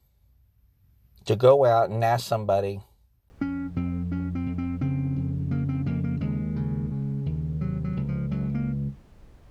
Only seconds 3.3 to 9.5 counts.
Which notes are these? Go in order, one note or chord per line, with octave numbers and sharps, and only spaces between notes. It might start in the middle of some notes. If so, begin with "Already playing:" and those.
F2 C#4
F2 C4
F2 C#4
C4
F2
C4
C#3 C4
F2
C#3 A#3
C4
F2 A#3
A#3
D#2 G#3
C#3
C#3
D#2
C3 F#3
F#3
C#2
F3
C#2 F#3
A#3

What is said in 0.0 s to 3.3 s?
to go out and ask somebody,